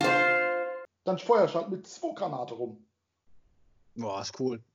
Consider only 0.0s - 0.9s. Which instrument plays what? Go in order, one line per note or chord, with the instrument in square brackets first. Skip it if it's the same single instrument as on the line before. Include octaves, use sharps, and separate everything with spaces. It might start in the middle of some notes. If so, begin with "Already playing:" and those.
[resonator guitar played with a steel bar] F4 C5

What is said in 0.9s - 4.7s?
Dann feuerst halt mit 2 Granate rum. Boah, ist cool.